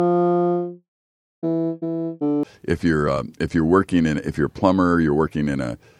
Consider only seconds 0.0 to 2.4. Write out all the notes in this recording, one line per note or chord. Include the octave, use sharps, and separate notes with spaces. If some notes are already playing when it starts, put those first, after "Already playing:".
Already playing: F3
E3
E3
D3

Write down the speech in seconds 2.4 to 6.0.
if you're uh, if you're working in if you're a plumber, you're working in a